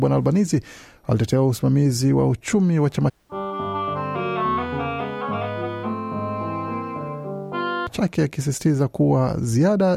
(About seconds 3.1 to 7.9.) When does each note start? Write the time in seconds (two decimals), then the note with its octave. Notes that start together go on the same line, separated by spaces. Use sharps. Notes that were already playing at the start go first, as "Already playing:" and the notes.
3.31 G3 D4
3.52 D4
3.59 G2
3.74 D4
3.87 D3
3.95 C4
4.15 F#3 A#3
4.36 A3
4.44 E2
4.58 B3
4.72 C#3
4.78 A#3
4.99 G#3 B3
5.21 C#4
5.28 G#2 A#3
5.42 B3
5.56 F3
5.63 B3
5.84 A3 C4
6.11 G#2
6.41 E3
6.68 A#3
6.96 D3
7.24 G3
7.52 B3 F4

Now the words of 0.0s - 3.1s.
Bwana Albanizi alitetea usimamizi wa uchumi wa chama